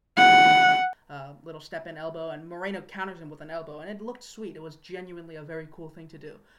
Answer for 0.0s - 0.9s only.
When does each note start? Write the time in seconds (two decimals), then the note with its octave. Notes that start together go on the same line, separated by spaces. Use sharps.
0.18 F#5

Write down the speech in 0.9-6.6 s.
uh, little step in elbow, and Moreno counters him with an elbow, and it looked sweet. It was genuinely a very cool thing to do,